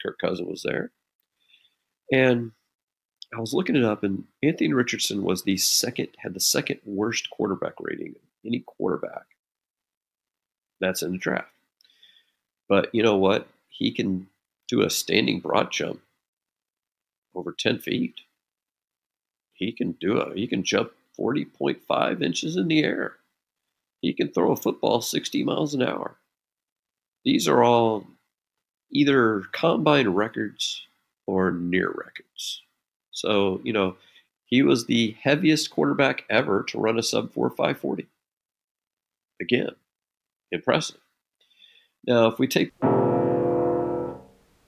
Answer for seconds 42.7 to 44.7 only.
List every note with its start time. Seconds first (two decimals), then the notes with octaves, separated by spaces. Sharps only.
42.82 D#1 D#2 C3 D#4 F4 B4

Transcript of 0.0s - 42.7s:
Kirk Cousins was there and I was looking it up, and Anthony Richardson was the second, had the second worst quarterback rating of any quarterback that's in the draft. But you know what? He can do a standing broad jump over 10 feet. He can do it. He can jump 40.5 inches in the air. He can throw a football 60 miles an hour. These are all either combine records or near records. So, you know, he was the heaviest quarterback ever to run a sub 4 540. Again, impressive. Now, if we take